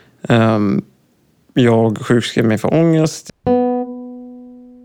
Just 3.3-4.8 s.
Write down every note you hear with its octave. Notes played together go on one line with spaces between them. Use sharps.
B3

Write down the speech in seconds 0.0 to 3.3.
Ehm, jag sjukskrev mig för ångest.